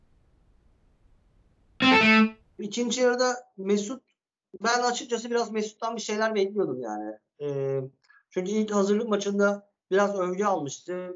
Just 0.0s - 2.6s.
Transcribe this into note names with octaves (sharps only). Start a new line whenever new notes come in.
C4
A4
A3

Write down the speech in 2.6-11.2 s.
ikinci yarıda Mesut ben açıkçası biraz Mesut'tan bir şeyler bekliyordum yani. Ee, çünkü ilk hazırlık maçında biraz övgü almıştı.